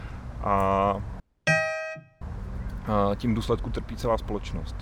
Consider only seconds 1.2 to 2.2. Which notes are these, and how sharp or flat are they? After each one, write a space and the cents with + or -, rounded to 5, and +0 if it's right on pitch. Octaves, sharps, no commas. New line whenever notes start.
D#5 +35 G5 +20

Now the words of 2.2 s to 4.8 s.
a tím důsledku trpí celá společnost.